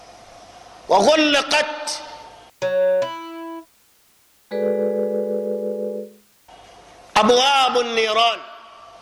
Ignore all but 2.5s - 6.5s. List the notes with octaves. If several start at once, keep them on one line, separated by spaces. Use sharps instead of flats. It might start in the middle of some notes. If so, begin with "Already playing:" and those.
F#3
E4
G#3 F#4 G#4 A4 B4 D5